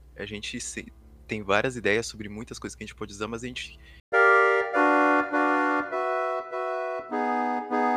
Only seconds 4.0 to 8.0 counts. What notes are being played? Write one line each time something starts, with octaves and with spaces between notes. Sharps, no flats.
G4 A#4 D5 F5
D4 F#4 B4 D5 F5
D4 F#4 B4 D5 F5
F#4 B4 E5
F#4 B4 E5
B3 D#4 G#4
B3 D#4 G#4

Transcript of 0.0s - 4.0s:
a gente se- tem várias ideias sobre muitas coisas que a gente pode usar, mas a gente,